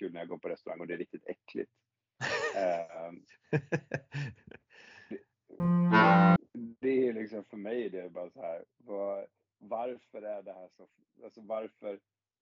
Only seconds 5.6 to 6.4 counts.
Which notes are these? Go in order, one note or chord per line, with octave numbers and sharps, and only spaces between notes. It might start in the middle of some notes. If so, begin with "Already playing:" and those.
Already playing: F3
A2
G2 F3